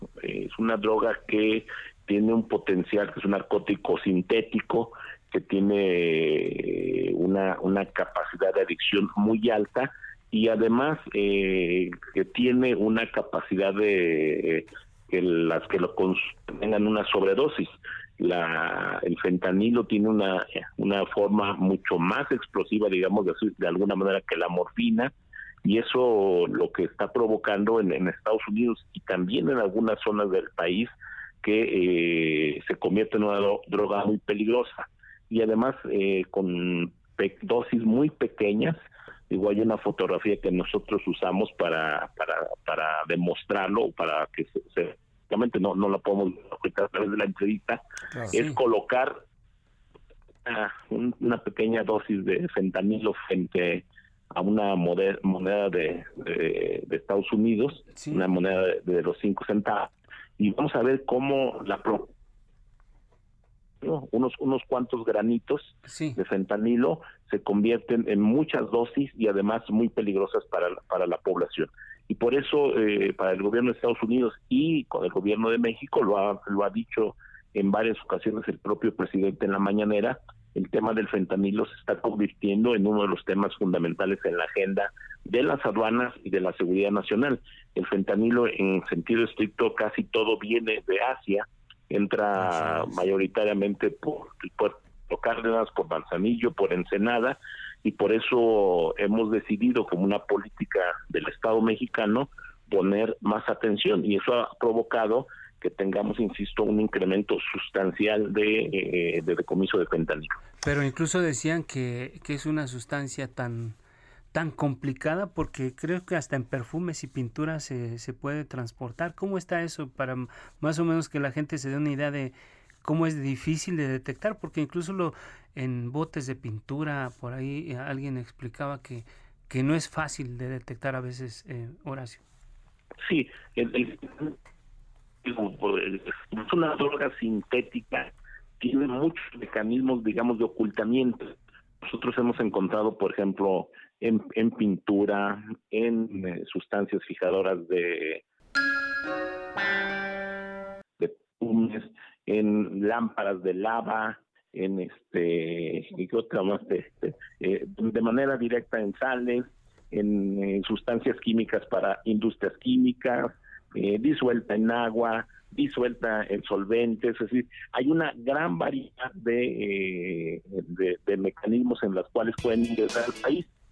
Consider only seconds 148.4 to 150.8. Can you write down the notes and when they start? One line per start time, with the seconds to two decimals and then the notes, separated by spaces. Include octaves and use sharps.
148.55 C#4 F6 G#6
149.04 D#4 F#4 C#5
149.57 A2 G3
149.89 D5